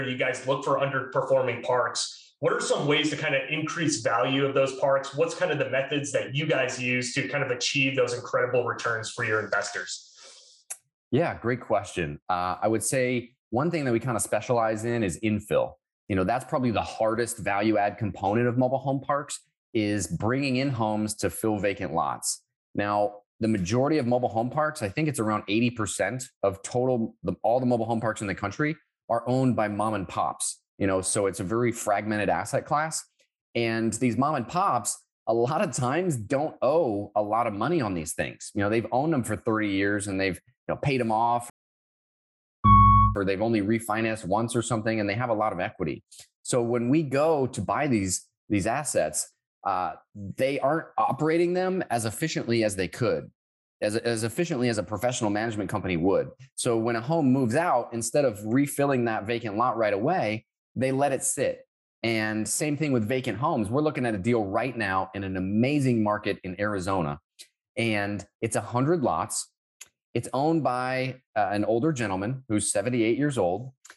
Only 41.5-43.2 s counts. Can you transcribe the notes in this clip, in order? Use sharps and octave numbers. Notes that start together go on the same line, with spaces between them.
A#1 G#2 C#6